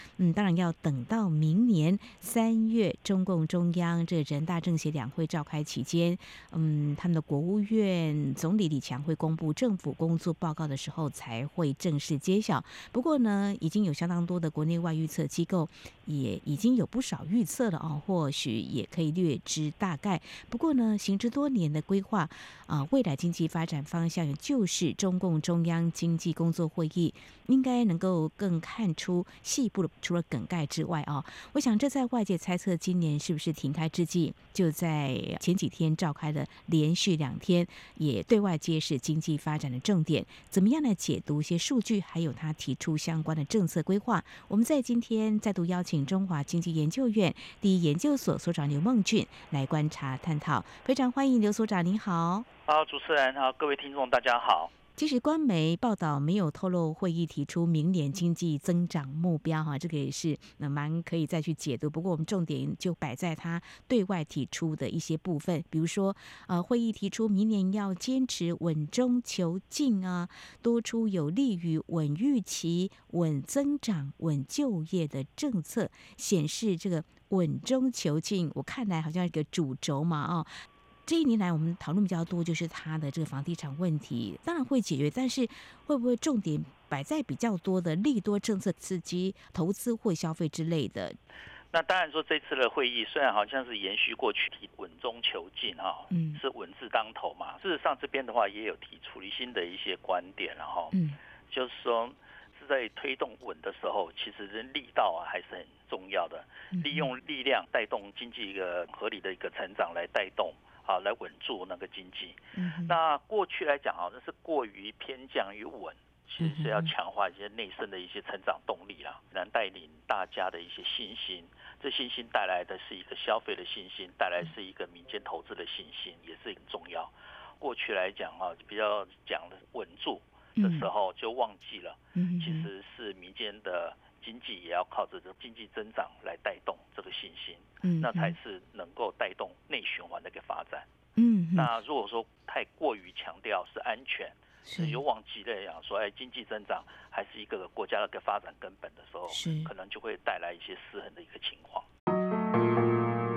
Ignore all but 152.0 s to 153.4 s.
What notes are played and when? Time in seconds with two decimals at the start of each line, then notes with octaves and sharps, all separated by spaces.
152.07 F#3 D#5
152.31 A3
152.54 A#2
152.77 A#2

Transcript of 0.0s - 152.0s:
嗯，当然要等到明年三月。中共中央这人大政协两会召开期间，嗯，他们的国务院总理李强会公布政府工作报告的时候，才会正式揭晓。不过呢，已经有相当多的国内外预测机构也已经有不少预测了哦，或许也可以略知大概。不过呢，行之多年的规划啊，未来经济发展方向，就是中共中央经济工作会议应该能够更看出细部的，除了梗概之外啊，我想这在外界猜测。今年是不是停开之际，就在前几天召开的连续两天，也对外揭示经济发展的重点。怎么样来解读一些数据，还有他提出相关的政策规划？我们在今天再度邀请中华经济研究院第一研究所所长刘梦俊来观察探讨。非常欢迎刘所长，您好。好，主持人好，各位听众大家好。其实官媒报道没有透露会议提出明年经济增长目标哈，这个也是那蛮可以再去解读。不过我们重点就摆在他对外提出的一些部分，比如说呃，会议提出明年要坚持稳中求进啊，多出有利于稳预期、稳增长、稳就业的政策，显示这个稳中求进，我看来好像一个主轴嘛啊。这一年来，我们讨论比较多，就是他的这个房地产问题，当然会解决，但是会不会重点摆在比较多的利多政策刺激投资或消费之类的？那当然说，这次的会议虽然好像是延续过去提稳中求进哈，嗯，是稳字当头嘛。事实上，这边的话也有提出新的一些观点，然后，嗯，就是说是在推动稳的时候，其实人力道啊还是很重要的，利用力量带动经济一个合理的一个成长来带动。好，来稳住那个经济。嗯，那过去来讲啊，那是过于偏向于稳，其实是要强化一些内生的一些成长动力啦，能带领大家的一些信心。这信心带来的是一个消费的信心，带来是一个民间投资的信心，也是很重要。过去来讲啊，比较讲的稳住的时候，就忘记了，其实是民间的。经济也要靠着这个经济增长来带动这个信心，嗯，那才是能够带动内循环的一个发展。嗯，那如果说太过于强调是安全，是有往极了样说，哎，经济增长还是一个国家的一个发展根本的时候，是可能就会带来一些失衡的一个情况。